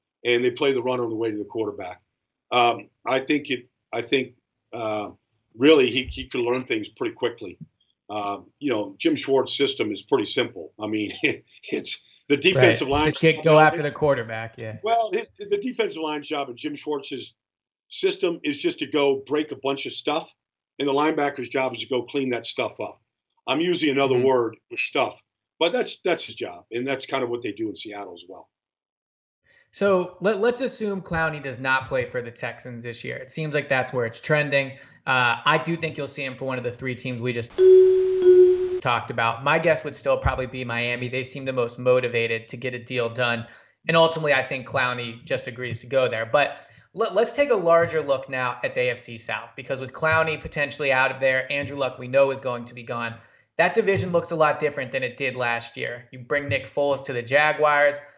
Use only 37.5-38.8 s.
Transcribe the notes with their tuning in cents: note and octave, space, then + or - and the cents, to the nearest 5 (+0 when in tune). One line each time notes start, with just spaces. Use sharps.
F#4 +20
F#4 -25